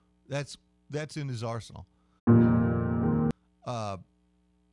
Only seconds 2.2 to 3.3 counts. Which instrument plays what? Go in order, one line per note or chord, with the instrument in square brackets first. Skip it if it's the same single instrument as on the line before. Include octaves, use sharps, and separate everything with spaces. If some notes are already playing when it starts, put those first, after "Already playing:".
[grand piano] F1 F2 D#3 G3 A#3 [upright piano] A#2
[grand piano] D#2 D#3 G#3 C4